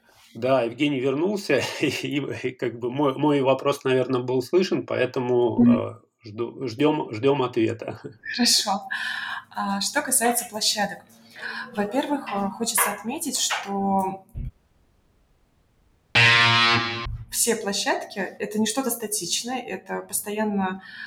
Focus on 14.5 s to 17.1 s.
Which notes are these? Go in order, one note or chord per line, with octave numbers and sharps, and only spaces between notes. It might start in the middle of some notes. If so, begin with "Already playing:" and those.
A#2